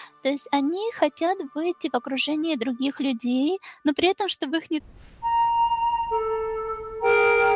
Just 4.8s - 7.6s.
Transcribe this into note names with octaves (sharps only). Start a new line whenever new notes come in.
A#5
A4
G#4 A#4 G5 A#5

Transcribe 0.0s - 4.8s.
То есть они хотят быть в окружении других людей, но при этом, чтобы их не